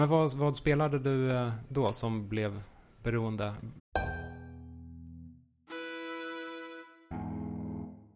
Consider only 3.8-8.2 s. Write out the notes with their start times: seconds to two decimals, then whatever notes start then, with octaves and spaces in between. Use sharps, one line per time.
3.95 E2 B2 G5
5.68 E4 B4
7.11 E2 G#2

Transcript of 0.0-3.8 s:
Men vad, vad spelade du eh, då som blev beroende